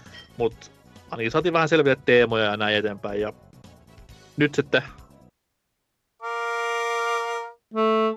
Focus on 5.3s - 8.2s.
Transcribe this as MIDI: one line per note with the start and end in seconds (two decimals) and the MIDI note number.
6.22 7.49 70
6.22 7.49 77
6.22 7.49 86
7.74 8.08 57